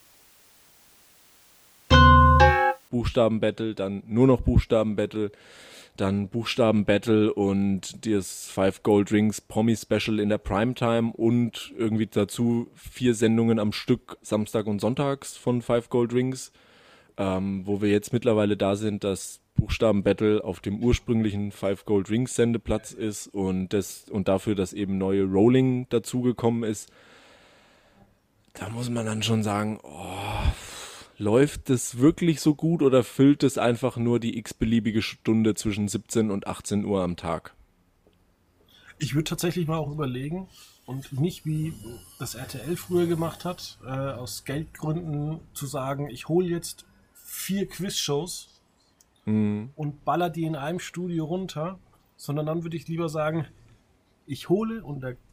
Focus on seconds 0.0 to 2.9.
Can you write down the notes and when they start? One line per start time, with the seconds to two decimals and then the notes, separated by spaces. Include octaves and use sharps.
1.90 D#2 C#3 B3 C5 C6 F#6
2.40 C4 F#4 G#5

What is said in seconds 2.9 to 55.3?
Buchstaben-Battle, dann nur noch Buchstaben-Battle, dann Buchstaben-Battle und das Five Gold Rings Promi-Special in der Primetime und irgendwie dazu vier Sendungen am Stück Samstag und Sonntags von Five Gold Rings, ähm, wo wir jetzt mittlerweile da sind, dass Buchstaben-Battle auf dem ursprünglichen Five Gold Rings Sendeplatz ist und das und dafür, dass eben neue Rolling dazugekommen ist, da muss man dann schon sagen, oh, läuft das wirklich so gut oder füllt es einfach nur die x-beliebige Stunde zwischen 17 und 18 Uhr am Tag? Ich würde tatsächlich mal auch überlegen und nicht wie das RTL früher gemacht hat, äh, aus Geldgründen zu sagen, ich hole jetzt vier Quizshows mhm. und baller die in einem Studio runter, sondern dann würde ich lieber sagen, ich hole, und da